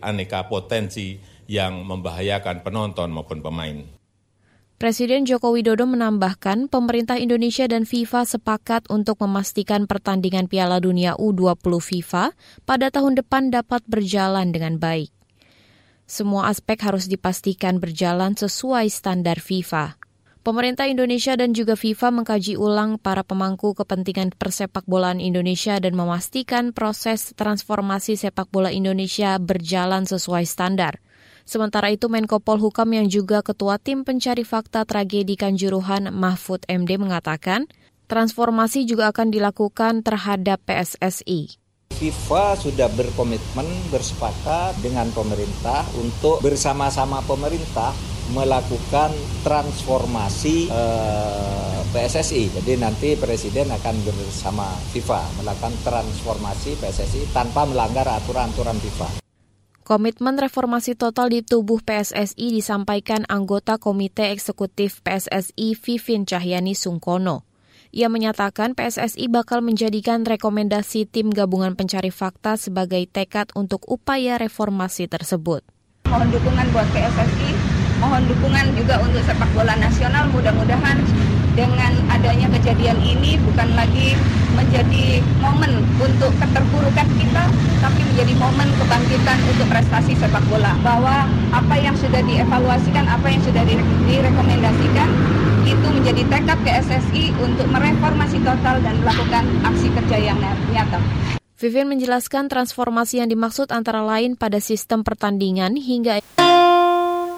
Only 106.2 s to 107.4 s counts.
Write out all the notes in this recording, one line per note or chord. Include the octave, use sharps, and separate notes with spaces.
F4